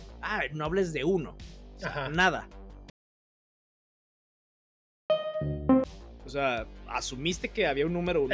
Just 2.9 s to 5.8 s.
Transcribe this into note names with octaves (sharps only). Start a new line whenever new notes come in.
D#5
D2
C4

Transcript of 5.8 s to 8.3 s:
O sea, asumiste que había un número uno.